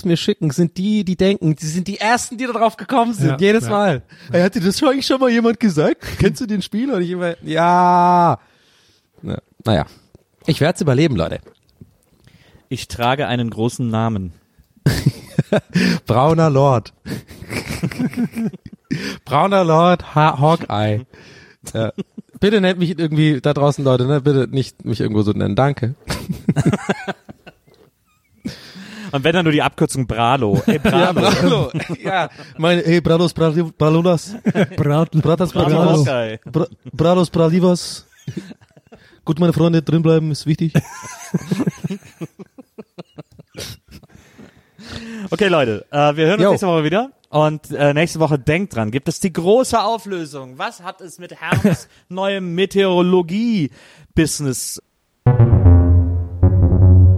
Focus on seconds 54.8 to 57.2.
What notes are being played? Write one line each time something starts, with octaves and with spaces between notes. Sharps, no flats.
B2
A#2
F#2
F2
F#2
F2
F#2
F#2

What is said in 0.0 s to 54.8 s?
es mir schicken, sind die, die denken, die sind die Ersten, die da drauf gekommen sind. Ja, jedes ja. Mal. Hey, hat dir das schon eigentlich schon mal jemand gesagt? Kennst du den Spiel? Und ich immer, ja. Na, naja. Ich werde es überleben, Leute. Ich trage einen großen Namen. Brauner Lord. Brauner Lord ha Hawkeye. Ja. Bitte nennt mich irgendwie da draußen, Leute, ne? Bitte nicht mich irgendwo so nennen. Danke. Und wenn dann nur die Abkürzung Bralo. Ey, Ja, Bralo. Bralo. ja, meine, hey, Bralos, Bralulas. Brat, Bratas, Bralo. Hawkeye. Bra Bralos, Bralivas. Gut, meine Freunde, drinbleiben ist wichtig. Okay, Leute, äh, wir hören uns Jo. nächste Woche wieder. Und äh, nächste Woche denkt dran, gibt es die große Auflösung. Was hat es mit Herms neuem Meteorologie-Business